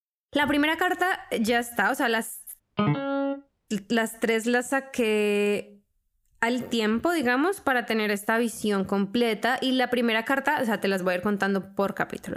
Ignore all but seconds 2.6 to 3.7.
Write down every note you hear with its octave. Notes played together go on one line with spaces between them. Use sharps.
G#3
D3
C#4